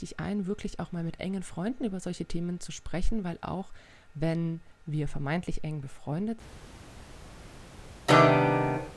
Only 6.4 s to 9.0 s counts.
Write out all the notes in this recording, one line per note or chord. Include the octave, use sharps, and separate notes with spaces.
C3 D#3 G3 B3 D4 D#4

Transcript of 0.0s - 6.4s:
dich ein, wirklich auch mal mit engen Freunden über solche Themen zu sprechen, weil auch wenn wir vermeintlich eng befreundet